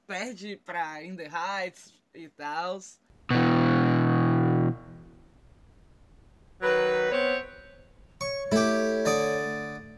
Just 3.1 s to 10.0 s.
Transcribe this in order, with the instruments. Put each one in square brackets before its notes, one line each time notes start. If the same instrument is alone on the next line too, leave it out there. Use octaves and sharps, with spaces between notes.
[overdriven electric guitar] B2 E3
[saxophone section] D#3 F#3 B4
B3 C4 C5 C#5
[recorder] C#5 [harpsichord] C#6
[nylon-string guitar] A3 [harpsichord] E4 G4
[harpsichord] D3 D5 D#6